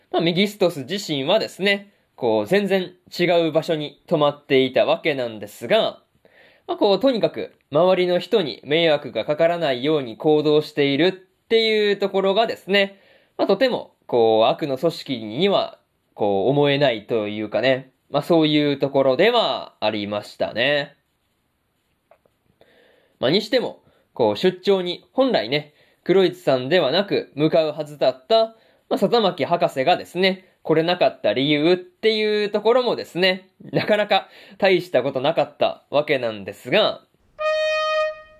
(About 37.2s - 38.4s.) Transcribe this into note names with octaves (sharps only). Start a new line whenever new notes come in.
D#5